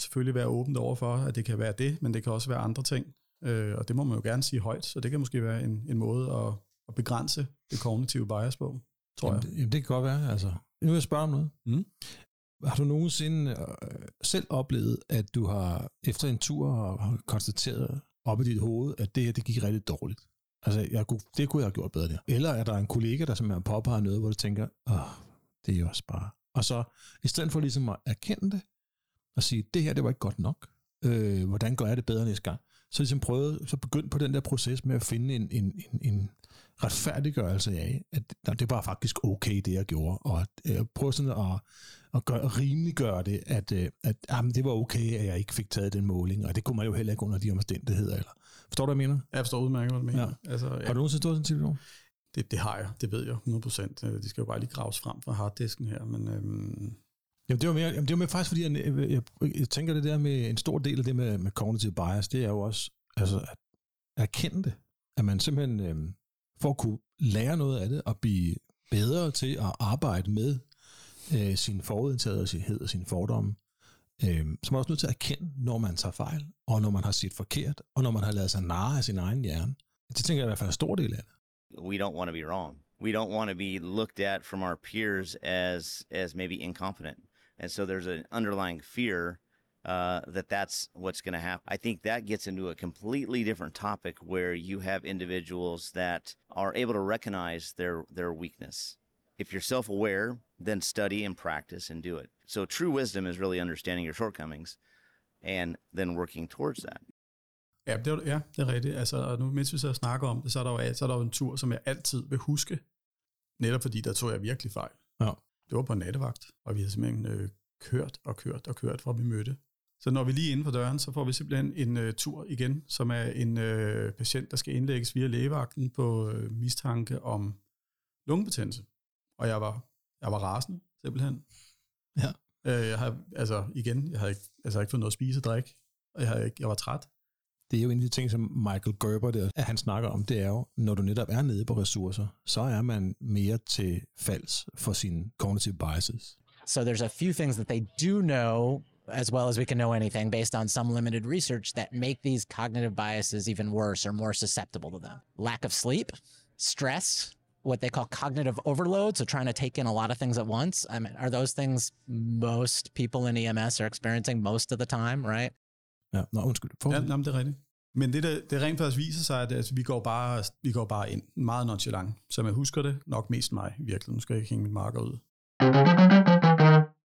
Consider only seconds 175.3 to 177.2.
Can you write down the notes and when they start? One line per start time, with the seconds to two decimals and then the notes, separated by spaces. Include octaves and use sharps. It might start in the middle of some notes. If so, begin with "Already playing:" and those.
175.62 C3
175.74 C#3
175.86 F3
175.98 F#3
176.11 G3
176.27 F3
176.43 E3
176.60 D#3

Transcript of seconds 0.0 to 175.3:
Selvfølgelig være åbent over for, at det kan være det, men det kan også være andre ting, øh, og det må man jo gerne sige højt, så det kan måske være en, en måde at, at begrænse det cognitive bias på, tror jeg. Jamen, det, jamen, det kan godt være. Altså. Nu vil jeg spørge om noget. Mm. Har du nogensinde øh, selv oplevet, at du har efter en tur har konstateret op i dit hoved, at det her det gik rigtig dårligt? Altså, jeg kunne, det kunne jeg have gjort bedre der. Eller er der en kollega, der simpelthen påpeger noget, hvor du tænker, åh, det er jo også bare... Og så, i stedet for ligesom at erkende det, og sige, det her, det var ikke godt nok, øh, hvordan gør jeg det bedre næste gang? Så ligesom prøvet, så begynd på den der proces med at finde en, en, en, en retfærdiggørelse af, at nå, det var faktisk okay, det jeg gjorde, og øh, prøve sådan at, at, gøre, at rimeliggøre det, at, øh, at jamen, det var okay, at jeg ikke fik taget den måling, og det kunne man jo heller ikke under de omstændigheder. Eller. Forstår du, hvad jeg mener? Jeg forstår udmærket, hvad du mener. Ja. Altså, Har ja, du nogensinde stået sådan en situation? det, det har jeg, det ved jeg 100%. Øh, De skal jo bare lige graves frem fra harddisken her, men øhm, Jamen, det var mere, jamen, det var mere faktisk, fordi jeg, jeg, jeg, jeg tænker det der med en stor del af det med, med cognitive bias, det er jo også altså, at erkende det. At man simpelthen, øh, for at kunne lære noget af det, og blive bedre til at arbejde med øh, sin forudindtagethed og sine fordomme, øh, så er også nødt til at erkende, når man tager fejl, og når man har set forkert, og når man har lavet sig narre af sin egen hjerne. Det tænker jeg i hvert fald er en stor del af det. we don't want to be wrong. We don't want to be looked at from our peers as as maybe incompetent, and so there's an underlying fear uh, that that's what's going to happen. I think that gets into a completely different topic where you have individuals that are able to recognize their their weakness. If you're self-aware, then study and practice and do it. So true wisdom is really understanding your shortcomings, and then working towards that. ja, det er, ja, det er rigtigt. Altså, og nu, mens vi så snakker om det, så er, der jo, så er der jo en tur, som jeg altid vil huske, netop fordi der tog jeg virkelig fejl. Ja. Det var på nattevagt, og vi havde simpelthen øh, kørt og kørt og kørt, fra vi mødte. Så når vi lige er inden for døren, så får vi simpelthen en øh, tur igen, som er en øh, patient, der skal indlægges via lægevagten på øh, mistanke om lungebetændelse. Og jeg var, jeg var rasende, simpelthen. Ja. Øh, jeg har, altså igen, jeg havde ikke, altså, jeg havde ikke fået noget at spise og drikke, og jeg, havde ikke, jeg var træt. Det er jo en af de ting, som Michael Gerber, der, at han snakker om, det er jo, når du netop er nede på ressourcer, så er man mere til falds for sine cognitive biases. So there's a few things that they do know as well as we can know anything based on some limited research that make these cognitive biases even worse or more susceptible to them. Lack of sleep, stress, what they call cognitive overload, so trying to take in a lot of things at once. I mean, are those things most people in EMS are experiencing most of the time, right? Ja, nå, undskyld. For, Ja, jamen, det er rigtigt. Men det, der, det rent faktisk viser sig, at altså, vi, går bare, vi går bare ind meget nonchalant. Som jeg husker det, nok mest mig i virkeligheden. Nu skal jeg ikke hænge min marker ud.